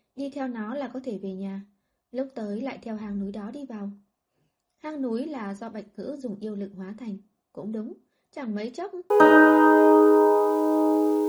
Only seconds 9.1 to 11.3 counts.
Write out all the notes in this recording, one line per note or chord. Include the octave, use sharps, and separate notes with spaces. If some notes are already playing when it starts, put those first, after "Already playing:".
Already playing: G#4 B4
D#4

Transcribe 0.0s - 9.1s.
đi theo nó là có thể về nhà. Lúc tới lại theo hang núi đó đi vào. Hang núi là do bạch ngữ dùng yêu lực hóa thành. Cũng đúng, chẳng mấy chốc